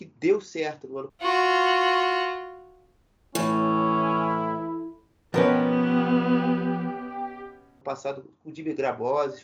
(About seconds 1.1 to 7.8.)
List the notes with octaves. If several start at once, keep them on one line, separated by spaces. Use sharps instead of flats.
F4 F#4
A2 E3 C#4 E4
B2 F3 B3 C#4 G4 A#4 B4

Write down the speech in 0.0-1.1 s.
deu certo no ano